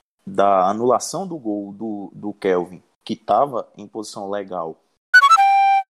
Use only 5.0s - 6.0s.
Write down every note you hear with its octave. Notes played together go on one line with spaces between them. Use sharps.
F#6
C#6
E6
G5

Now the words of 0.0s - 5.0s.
da anulação do gol do, do Kelvin, que estava em posição legal,